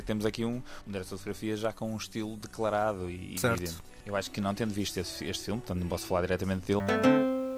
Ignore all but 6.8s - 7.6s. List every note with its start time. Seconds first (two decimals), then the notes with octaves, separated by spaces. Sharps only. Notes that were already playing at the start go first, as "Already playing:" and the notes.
Already playing: G2
6.88 A3 B3
7.04 D3 C4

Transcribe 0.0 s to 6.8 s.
temos aqui um, um diretor de fotografia já com um estilo declarado e Certo. evidente. Eu acho que não tendo visto este, este filme, portanto não posso falar diretamente dele,